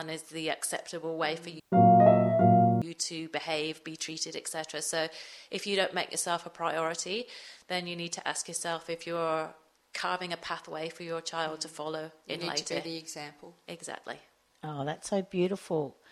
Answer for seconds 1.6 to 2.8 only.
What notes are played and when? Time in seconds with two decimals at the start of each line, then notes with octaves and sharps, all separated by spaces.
1.72 A#2 F#3 F5
2.00 D#5
2.06 E5
2.39 A#2 F#3 F5